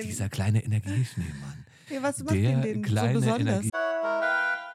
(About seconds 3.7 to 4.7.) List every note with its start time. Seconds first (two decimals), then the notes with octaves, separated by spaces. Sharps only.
3.73 E4 C#5 F#5
4.03 G#3 A#4
4.21 B4 F5 G5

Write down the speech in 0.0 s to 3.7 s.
dieser kleine Energieschneemann. Ja, was macht der denn kleine so besonders?